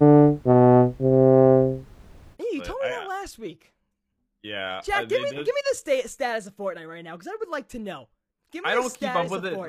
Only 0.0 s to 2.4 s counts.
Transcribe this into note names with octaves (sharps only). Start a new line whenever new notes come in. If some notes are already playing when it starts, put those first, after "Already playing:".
Already playing: D3
B2
C3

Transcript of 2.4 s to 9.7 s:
Hey, you told me I- that last week. Yeah, Jack, uh, give me did- give me the sta- status of Fortnite right now because I would like to know. Give me I don't keep up with it Fortnite.